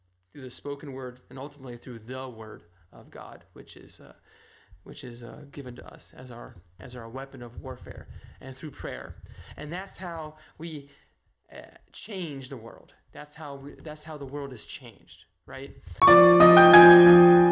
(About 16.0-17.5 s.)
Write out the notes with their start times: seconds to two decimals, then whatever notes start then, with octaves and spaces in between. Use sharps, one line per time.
16.02 C#6
16.07 F3 D5 D6
16.40 F3 D#5 D#6
16.57 G5 G6
16.73 F3 G#5 G#6
17.06 F3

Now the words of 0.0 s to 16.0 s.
through the spoken word, and ultimately through the word of God, which is uh, which is uh, given to us as our as our weapon of warfare, and through prayer, and that's how we uh, change the world. That's how we, that's how the world is changed, right?